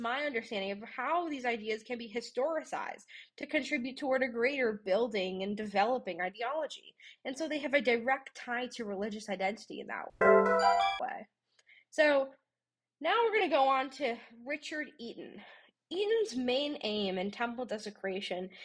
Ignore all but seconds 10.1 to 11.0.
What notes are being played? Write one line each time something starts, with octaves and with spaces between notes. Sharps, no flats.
G3 A4 C5 E5 F5
B4 E5
F5 G5 B5 D7
D6 G#6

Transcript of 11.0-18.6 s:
way. So now we're going to go on to Richard Eaton, Eaton's main aim in temple desecration